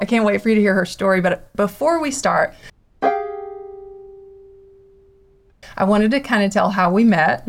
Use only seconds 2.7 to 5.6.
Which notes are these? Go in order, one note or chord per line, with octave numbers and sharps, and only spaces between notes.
G4 G#4 F5 G5